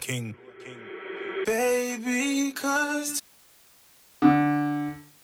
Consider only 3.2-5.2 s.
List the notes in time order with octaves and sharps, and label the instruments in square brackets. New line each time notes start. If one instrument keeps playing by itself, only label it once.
[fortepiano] D3